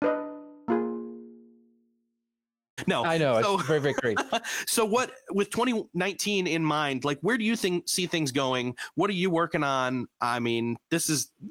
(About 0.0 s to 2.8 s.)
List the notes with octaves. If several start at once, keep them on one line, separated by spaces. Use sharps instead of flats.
D4 B4 D#5
A#3 F4 G#4